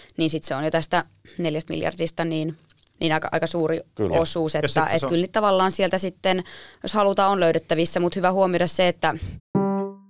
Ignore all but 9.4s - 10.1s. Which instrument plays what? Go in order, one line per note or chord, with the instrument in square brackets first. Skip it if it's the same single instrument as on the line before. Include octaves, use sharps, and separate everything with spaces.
[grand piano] G3